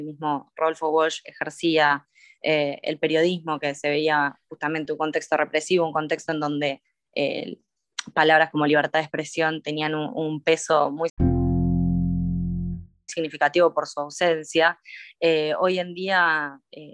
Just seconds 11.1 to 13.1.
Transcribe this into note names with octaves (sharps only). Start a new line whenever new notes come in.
F1 F2 F3 C4